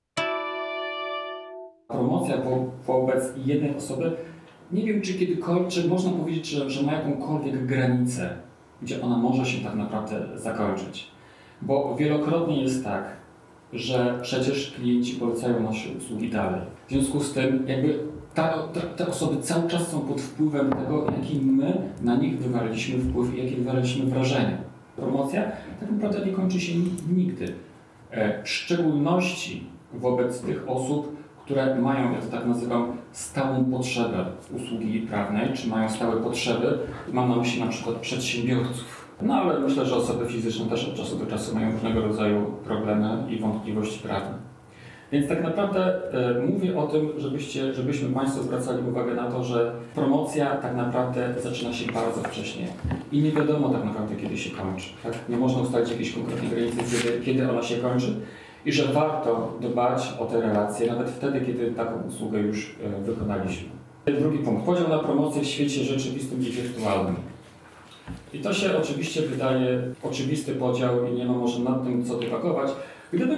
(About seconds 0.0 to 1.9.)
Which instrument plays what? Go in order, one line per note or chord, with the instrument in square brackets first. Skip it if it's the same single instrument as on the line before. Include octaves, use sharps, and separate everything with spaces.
[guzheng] E4 [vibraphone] F#4 E5 A5 [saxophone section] D5